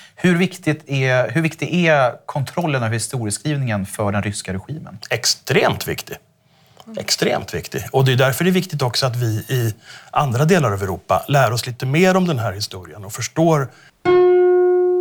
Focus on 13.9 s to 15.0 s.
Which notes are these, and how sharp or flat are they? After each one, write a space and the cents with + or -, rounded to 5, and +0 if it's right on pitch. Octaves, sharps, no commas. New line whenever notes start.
F#4 -45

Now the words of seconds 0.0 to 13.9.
Hur, viktigt är, hur viktig är kontrollen av historieskrivningen för den ryska regimen? Extremt viktig. Extremt viktig. Och det är därför det är viktigt också att vi i andra delar av Europa lär oss lite mer om den här historien och förstår,